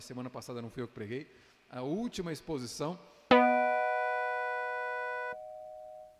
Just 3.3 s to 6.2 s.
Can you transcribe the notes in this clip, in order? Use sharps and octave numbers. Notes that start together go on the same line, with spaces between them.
B3 B4 D#5 F#5 D7